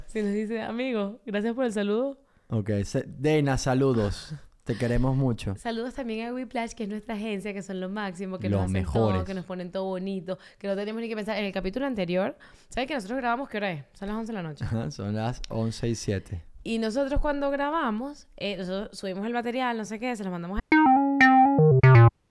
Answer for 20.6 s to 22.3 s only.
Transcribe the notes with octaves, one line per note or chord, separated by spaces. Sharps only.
D#4
C4
C#4
C4
C#4
D#3
C3
C3
A#2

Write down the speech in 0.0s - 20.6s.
Si nos dice, amigo, gracias por el saludo. Ok, Deina, saludos. Te queremos mucho. Saludos también a Whiplash, que es nuestra agencia, que son lo máximo, que Los nos hacen mejores. todo, que nos ponen todo bonito, que no tenemos ni que pensar. En el capítulo anterior, ¿sabes que nosotros grabamos qué hora es? Son las 11 de la noche. Ajá, Son las 11 y 7. Y nosotros cuando grabamos, eh, nosotros subimos el material, no sé qué, se lo mandamos